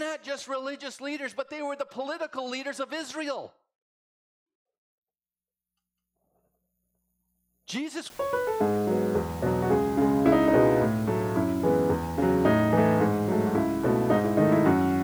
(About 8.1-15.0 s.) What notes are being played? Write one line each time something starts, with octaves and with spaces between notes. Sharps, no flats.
C#5
B4
A4
G#2 G#4
F#3 B3
E2
B2 F#3
F#4
C#2 G#4
C#3 G#3
C#2 E4
D#4
D#4
B2 G#3 B3
A2
F#3 A3
F#2 E4
E3 G#3 B3
E2
C#3 F#3
A2 D#4
E3 A3
G#2
F#3 A3
F#4
C#2 E4
B2 A3
G#2 D#4
E4
D#3 A3 D#4
E4
F#2 F#4